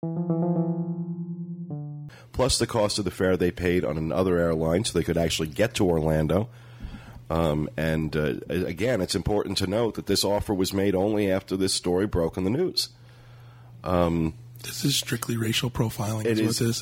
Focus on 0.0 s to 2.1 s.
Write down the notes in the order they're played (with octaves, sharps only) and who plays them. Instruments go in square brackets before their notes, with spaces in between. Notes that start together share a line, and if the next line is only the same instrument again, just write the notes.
[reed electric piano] E3
F3
E3
F3
E3
D3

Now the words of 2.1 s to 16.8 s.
plus the cost of the fare they paid on another airline so they could actually get to Orlando. Um, and uh, again, it's important to note that this offer was made only after this story broke in the news. This is strictly racial profiling. It is is. what this